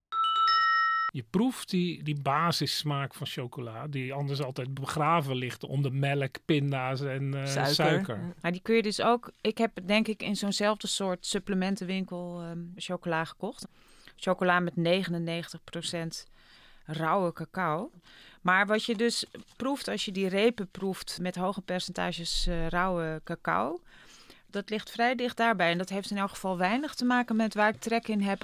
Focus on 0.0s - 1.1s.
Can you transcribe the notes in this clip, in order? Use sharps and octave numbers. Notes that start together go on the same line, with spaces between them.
E6
F#7
E6
A#6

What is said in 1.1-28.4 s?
Je proeft die, die basissmaak van chocola, die anders altijd begraven ligt onder melk, pinda's en eh, Suiker. suiker. Maar die kun je dus ook... Ik heb denk ik in zo'nzelfde soort supplementenwinkel ehm, chocola gekocht. Chocola met 99% rauwe cacao. Maar wat je dus proeft als je die repen proeft met hoge percentages eh, rauwe cacao... Dat ligt vrij dicht daarbij. En dat heeft in elk geval weinig te maken met waar ik trek in heb...